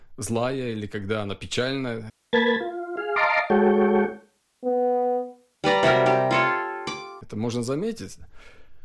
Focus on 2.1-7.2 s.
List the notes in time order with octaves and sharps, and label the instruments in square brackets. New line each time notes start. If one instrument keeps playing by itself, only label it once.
[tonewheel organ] A#3 B4 A5 B5 G#6 A6
F4
G#4 F5
D#5 F5 A5 A#5 C6 D6
G#3 F#4 A4 C#5 G5
[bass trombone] B3
[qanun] G3 B4 D5 A#5
C3 F#3 G3 A#4
G3 G4
F4 A4 C#5
D6